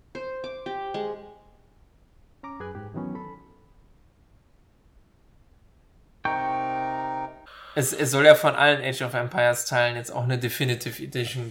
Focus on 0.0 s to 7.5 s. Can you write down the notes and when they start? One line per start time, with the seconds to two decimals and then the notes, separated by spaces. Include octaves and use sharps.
0.15 C5
0.44 D6
0.66 G4
0.94 G#3
2.43 C#4 A#5 D6
2.60 F#2 G#4 B4 G#5 F#6
2.75 G#2 G4
2.94 D#3 E3 F#3 B3 C#4
3.15 A4 B5
6.25 C3 D#4 A#4 G5 C#6 G6